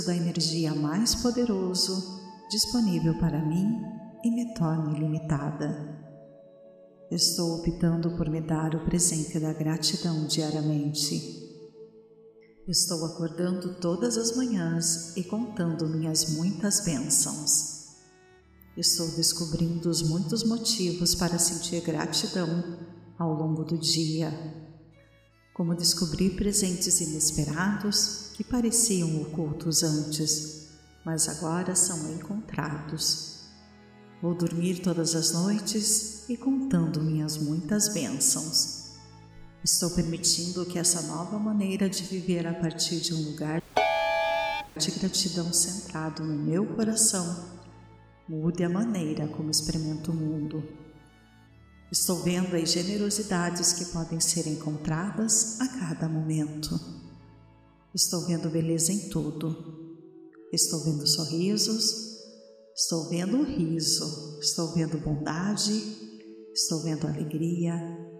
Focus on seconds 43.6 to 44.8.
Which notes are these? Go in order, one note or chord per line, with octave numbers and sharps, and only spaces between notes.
D4 E5 F#5 G#5